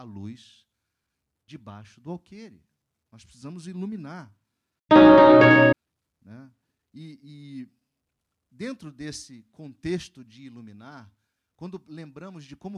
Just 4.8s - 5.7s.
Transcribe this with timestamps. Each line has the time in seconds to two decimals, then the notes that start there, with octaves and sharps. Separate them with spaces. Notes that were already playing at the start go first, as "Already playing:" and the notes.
4.91 F#3 C#4 D#4
5.18 D#4
5.29 B2
5.41 C#5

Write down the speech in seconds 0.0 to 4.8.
luz debaixo do alqueire. Nós precisamos iluminar.